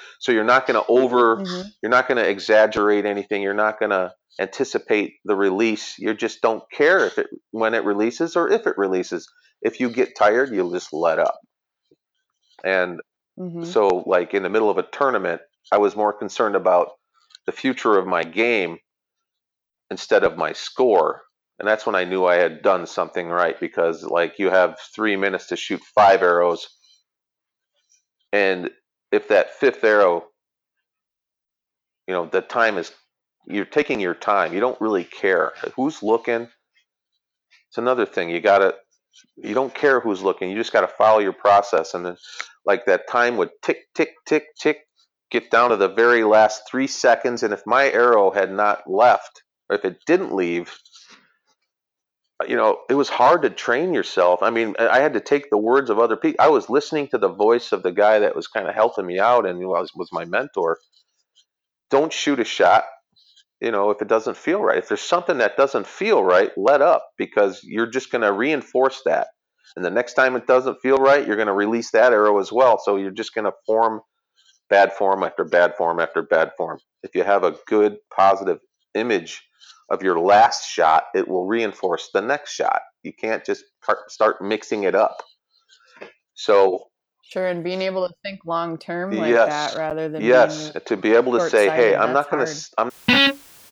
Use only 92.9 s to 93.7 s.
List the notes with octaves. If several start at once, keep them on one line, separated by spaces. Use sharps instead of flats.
B3
C#4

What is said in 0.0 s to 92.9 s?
So you're not going to over Mhm. you're not going to exaggerate anything. You're not going to anticipate the release. You just don't care if it when it releases or if it releases. If you get tired, you'll just let up. And Mhm. so, like in the middle of a tournament, I was more concerned about the future of my game instead of my score. And that's when I knew I had done something right because, like, you have three minutes to shoot five arrows. And if that fifth arrow, you know, the time is, you're taking your time. You don't really care who's looking. It's another thing. You got to, you don't care who's looking. You just got to follow your process. And then, like, that time would tick, tick, tick, tick, get down to the very last three seconds. And if my arrow had not left, or if it didn't leave, you know, it was hard to train yourself. I mean, I had to take the words of other people. I was listening to the voice of the guy that was kind of helping me out and was, was my mentor. Don't shoot a shot, you know, if it doesn't feel right. If there's something that doesn't feel right, let up because you're just going to reinforce that. And the next time it doesn't feel right, you're going to release that arrow as well. So you're just going to form bad form after bad form after bad form. If you have a good, positive image of your last shot, it will reinforce the next shot. You can't just start mixing it up. So, Sure, and being able to think long term like Yes. that rather than yes, to be able to say, "Hey, I'm not going to I'm